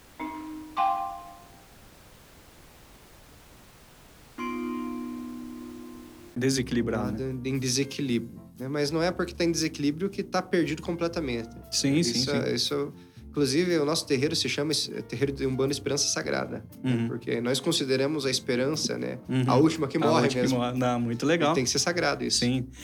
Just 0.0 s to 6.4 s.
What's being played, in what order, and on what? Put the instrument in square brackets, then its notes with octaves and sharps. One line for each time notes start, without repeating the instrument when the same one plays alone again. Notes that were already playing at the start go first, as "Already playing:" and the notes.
[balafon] C4 D#4
F5 G5 G#5 C6 D6
[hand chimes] B3 C6 D7 [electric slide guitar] D#4 F4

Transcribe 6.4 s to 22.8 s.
Desequilibrado, Um né? lado em desequilíbrio. né? Mas não é porque está em desequilíbrio que está perdido completamente. Sim, sim, isso, sim. é- isso, inclusive, o nosso terreiro se chama Terreiro de Umbanda Esperança Sagrada. né? Uhum. Porque nós consideramos a esperança, né? Uhum. A última que A morre última que mesmo. morre. Não, muito legal. E tem que ser sagrado isso. Sim.